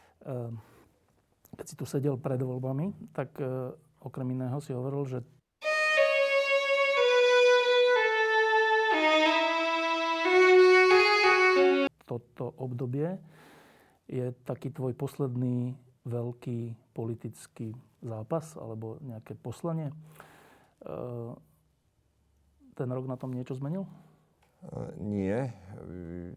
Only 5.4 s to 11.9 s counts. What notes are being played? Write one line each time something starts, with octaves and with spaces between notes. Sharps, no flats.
D#5
C#5
B4
B4
A4
D#4
E4
F#4
F#4
G#4
F#4
C#4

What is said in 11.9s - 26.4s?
toto obdobie je taký tvoj posledný veľký politický zápas alebo nejaké poslanie. Ten rok na tom niečo zmenil? Nie.